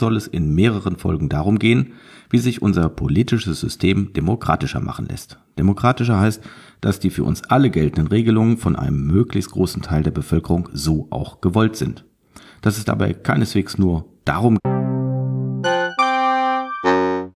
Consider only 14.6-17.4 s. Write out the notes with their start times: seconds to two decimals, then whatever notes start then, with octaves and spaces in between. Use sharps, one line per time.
14.65 C3 G3
15.64 F3 G5 F#6
15.99 C4 D6 G6
16.84 F#2